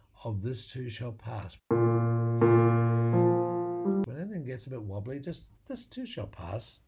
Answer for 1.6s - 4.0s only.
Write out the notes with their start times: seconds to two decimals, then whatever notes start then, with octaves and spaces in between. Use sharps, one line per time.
1.71 A#2
2.42 A#2
3.13 F3
3.85 G3